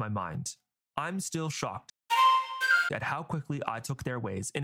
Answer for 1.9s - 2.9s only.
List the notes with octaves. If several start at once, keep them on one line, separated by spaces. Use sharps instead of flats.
A#5
C6
G6
F6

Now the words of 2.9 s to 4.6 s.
at how quickly I took their ways in